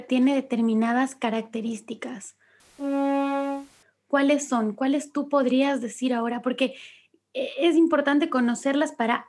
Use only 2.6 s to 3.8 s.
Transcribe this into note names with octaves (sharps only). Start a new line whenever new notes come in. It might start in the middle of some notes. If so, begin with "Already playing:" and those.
C#4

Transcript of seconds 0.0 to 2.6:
tiene determinadas características.